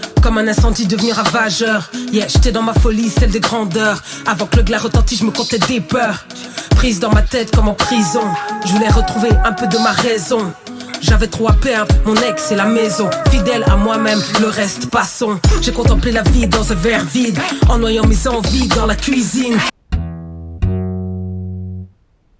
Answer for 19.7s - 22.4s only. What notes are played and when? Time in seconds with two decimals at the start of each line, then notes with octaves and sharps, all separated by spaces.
19.92 E2
20.62 F#2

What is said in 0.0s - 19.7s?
Comme un incendie devenir ravageur. Yeah, j'étais dans ma folie, celle des grandeurs. Avant que le glas retentisse, je me comptais des peurs. Prise dans ma tête comme en prison. Je voulais retrouver un peu de ma raison. J'avais trop à perdre, mon ex et la maison. Fidèle à moi-même, le reste passons. J'ai contemplé la vie dans un verre vide, en noyant mes envies dans la cuisine.